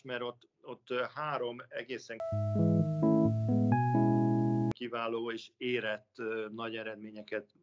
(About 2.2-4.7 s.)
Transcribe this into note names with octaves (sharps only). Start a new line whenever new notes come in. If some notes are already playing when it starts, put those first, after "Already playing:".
Already playing: E5
G#2
E3 G#3
D#3
A3 C#4 E4
A2
G#3 B3
B2 G#5
G#3 C#4 E4